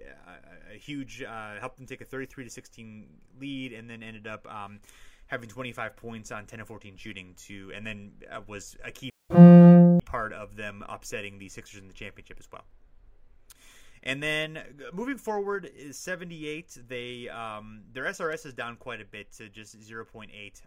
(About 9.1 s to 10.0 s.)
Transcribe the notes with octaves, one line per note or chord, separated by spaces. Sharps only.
F3